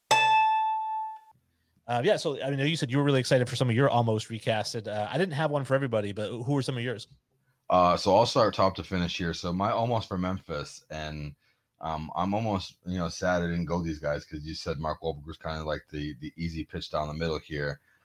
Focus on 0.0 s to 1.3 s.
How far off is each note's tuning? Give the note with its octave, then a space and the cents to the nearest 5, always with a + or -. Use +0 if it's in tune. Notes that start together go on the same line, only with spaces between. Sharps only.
A5 -10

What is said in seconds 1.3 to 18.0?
Uh, yeah, so I mean, you said you were really excited for some of your almost recasted. Uh, I didn't have one for everybody, but who were some of yours? Uh, so I'll start top to finish here. So my almost for Memphis, and um, I'm almost you know sad I didn't go these guys because you said Mark Wahlberg was kind of like the the easy pitch down the middle here.